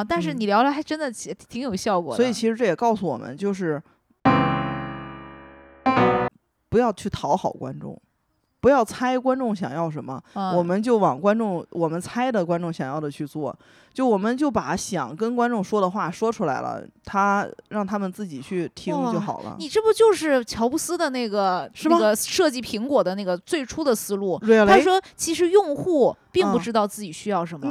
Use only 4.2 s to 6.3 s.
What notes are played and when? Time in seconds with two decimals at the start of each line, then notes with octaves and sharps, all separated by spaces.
4.25 C#2 C#3 E3 C4
5.86 C4
5.96 C2 B2 F#3 B3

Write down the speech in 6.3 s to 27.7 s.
不要去讨好观众。不要猜观众想要什么，我们就往观众我们猜的观众想要的去做。就我们就把想跟观众说的话说出来了，他让他们自己去听就好了。你这不就是乔布斯的那个是那个设计苹果的那个最初的思路？他说，其实用户并不知道自己需要什么。